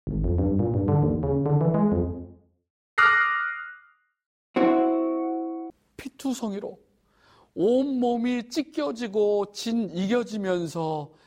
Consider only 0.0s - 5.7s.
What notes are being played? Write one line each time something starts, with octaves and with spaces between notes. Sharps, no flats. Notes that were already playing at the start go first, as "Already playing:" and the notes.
G#1
F2
G2
A#2
G2
D3
D#2
C#3
D3
E3
G#3
F2
D6 D#6 F6 F#6 A#6 C7
C4 E4 F#4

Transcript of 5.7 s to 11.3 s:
피투성이로 온몸이 찢겨지고 진 이겨지면서